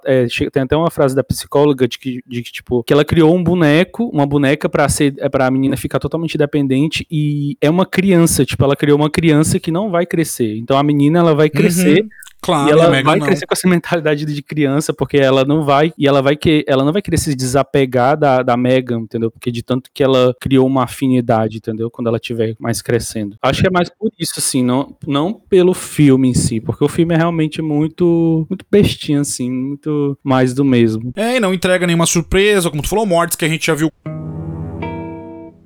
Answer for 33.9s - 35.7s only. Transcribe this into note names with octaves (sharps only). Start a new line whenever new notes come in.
E2 G2 D#3
E4 A#4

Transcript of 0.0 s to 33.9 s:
é, tem até uma frase da psicóloga de que, de que, tipo, que ela criou um boneco, uma boneca pra ser é, pra menina ficar totalmente dependente e é uma criança. Tipo, ela criou uma criança que não vai crescer. Então a menina ela vai crescer Claro, e ela a Megan vai não. crescer com essa mentalidade de criança, porque ela não vai, e ela vai que ela não vai querer se desapegar da, da Megan, entendeu? Porque de tanto que ela criou uma afinidade, entendeu? Quando ela estiver mais crescendo. Acho que é mais por isso, assim, não, não pelo filme em si, porque o filme é realmente muito, muito bestinho, assim, muito mais do mesmo. É, e não entrega nenhuma surpresa, como tu falou, mortes que a gente já viu